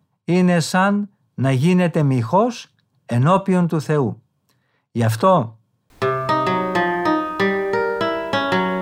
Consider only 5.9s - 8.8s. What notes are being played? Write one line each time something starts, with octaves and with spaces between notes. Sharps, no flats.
C3
D#4
F#3
F3
D#4
G3
A#4
E4
C#4
F#3